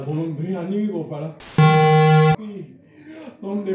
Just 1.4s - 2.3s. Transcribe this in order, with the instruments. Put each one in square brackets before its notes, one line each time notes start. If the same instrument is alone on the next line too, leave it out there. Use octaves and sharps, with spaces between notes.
[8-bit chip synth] D#3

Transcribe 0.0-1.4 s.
golondrina nido para